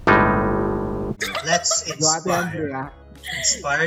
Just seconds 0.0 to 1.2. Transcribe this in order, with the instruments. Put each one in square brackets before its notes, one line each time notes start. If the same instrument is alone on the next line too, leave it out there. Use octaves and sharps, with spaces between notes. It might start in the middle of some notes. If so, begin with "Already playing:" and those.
[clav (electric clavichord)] G1 A2 G3 G#3 D#4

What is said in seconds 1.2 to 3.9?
sige. Let's Go Ate inspire. Andrea. Inspire